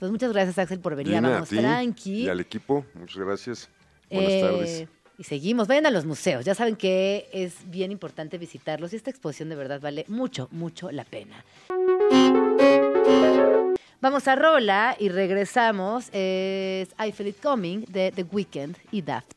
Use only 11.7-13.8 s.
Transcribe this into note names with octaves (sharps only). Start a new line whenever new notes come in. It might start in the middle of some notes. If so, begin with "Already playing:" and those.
Already playing: F#4
F#4
G#4
C4 F#4
F#4 A4
C#4 G#4 C5
G#4
G#4
F#4 A4
C4 A4 C#5
C5 D#5
A4 C#5
F#4 A4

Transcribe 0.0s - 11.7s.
Pues muchas gracias, Axel, por venir. a a Vamos ti tranqui. y al equipo, muchas gracias. Buenas Eh, tardes. Y seguimos, vayan a los museos, ya saben que es bien importante visitarlos y esta exposición de verdad vale mucho, mucho la pena.